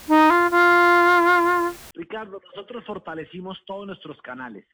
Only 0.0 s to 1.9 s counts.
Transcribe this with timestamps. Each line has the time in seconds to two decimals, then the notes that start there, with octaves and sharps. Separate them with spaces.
0.08 D#4
0.30 F4
0.51 F4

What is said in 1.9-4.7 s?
Ricardo, nosotros fortalecimos todos nuestros canales.